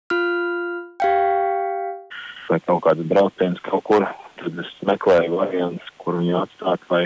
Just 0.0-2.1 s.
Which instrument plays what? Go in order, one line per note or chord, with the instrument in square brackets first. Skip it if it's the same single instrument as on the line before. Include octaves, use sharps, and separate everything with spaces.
[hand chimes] F4 F6
G4 F5 G5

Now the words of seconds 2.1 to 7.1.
vai kaut kāda brauciens kaut kur. Tad es meklēju variantus, kur viņu atstāt vai,